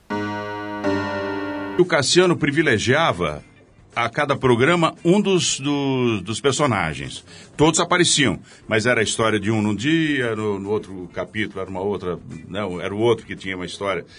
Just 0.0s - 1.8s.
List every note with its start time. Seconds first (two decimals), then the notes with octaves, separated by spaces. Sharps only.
0.10 G#2
0.84 G2